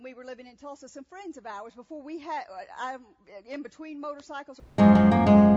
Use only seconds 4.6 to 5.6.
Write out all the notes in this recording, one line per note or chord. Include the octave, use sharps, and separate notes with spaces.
F#2 F3 G#3
G#3
A#3
G#3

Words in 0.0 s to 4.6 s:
we were living in Tulsa, some friends of ours, before we had, I, in between motorcycles